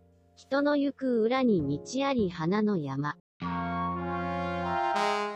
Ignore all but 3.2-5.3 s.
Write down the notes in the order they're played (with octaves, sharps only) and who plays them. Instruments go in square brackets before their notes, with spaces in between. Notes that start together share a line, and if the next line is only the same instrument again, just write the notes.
[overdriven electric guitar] F2 [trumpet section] A#3 C#6
[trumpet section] C#4 C5 [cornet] F4
[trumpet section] E5 G5 A#5
[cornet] G#3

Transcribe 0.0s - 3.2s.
人の行く裏に道あり花の山。